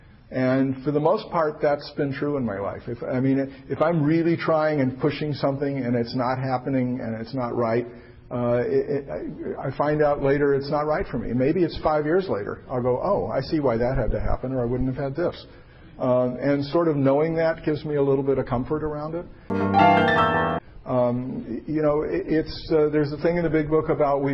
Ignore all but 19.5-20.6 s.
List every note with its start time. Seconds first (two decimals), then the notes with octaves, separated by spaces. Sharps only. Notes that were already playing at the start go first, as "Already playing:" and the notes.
Already playing: G2 A#3
19.61 G2
19.74 G5
19.79 E3 F5 A5
19.97 A#3 G6
20.08 A6
20.16 E2 E6 G6
20.34 E2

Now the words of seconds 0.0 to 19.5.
And for the most part, that's been true in my life. If, I mean, if I'm really trying and pushing something and it's not happening and it's not right, uh, it, it, I find out later it's not right for me. Maybe it's five years later. I'll go, oh, I see why that had to happen, or I wouldn't have had this. Um, and sort of knowing that gives me a little bit of comfort around it.